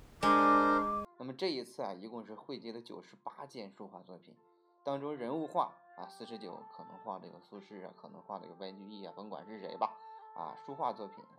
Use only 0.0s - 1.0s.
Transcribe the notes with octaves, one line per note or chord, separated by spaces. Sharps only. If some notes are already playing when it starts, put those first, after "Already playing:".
G#3 D4 A#4 C5 D6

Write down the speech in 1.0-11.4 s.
那么这一次啊，一共是汇集了九十八件书画作品，当中人物画啊四十九，可能画这个苏轼啊，可能画这个白居易啊，甭管是谁吧，啊，书画作品